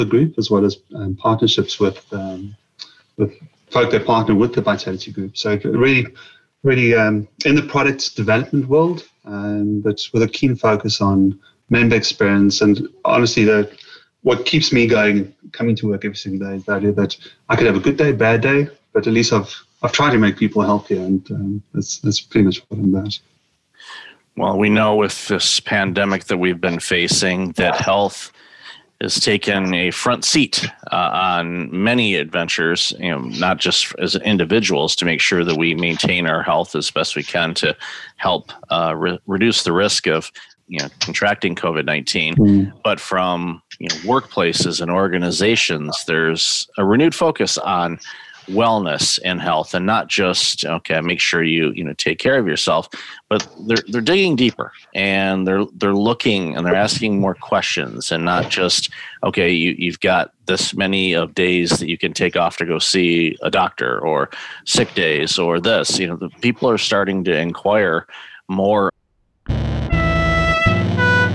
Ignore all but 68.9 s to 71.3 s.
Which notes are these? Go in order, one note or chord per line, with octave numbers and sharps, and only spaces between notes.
C#2 A2
A1 D#2 E3 E5
G2 A#2 F3
B4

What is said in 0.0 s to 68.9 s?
group as well as um, partnerships with, um, with folk that partner with the Vitality Group. So really, really um, in the product development world, um, but with a keen focus on member experience. And honestly, what keeps me going, coming to work every single day, is the idea that I could have a good day, bad day, but at least I've I've tried to make people healthier, and um, that's that's pretty much what I'm about. Well, we know with this pandemic that we've been facing that health has taken a front seat uh, on many adventures, you know, not just as individuals to make sure that we maintain our health as best we can to help uh, re- reduce the risk of, you know, contracting COVID 19, mm. but from, you know, workplaces and organizations, there's a renewed focus on wellness and health and not just okay make sure you you know take care of yourself but they're they're digging deeper and they're they're looking and they're asking more questions and not just okay you you've got this many of days that you can take off to go see a doctor or sick days or this you know the people are starting to inquire more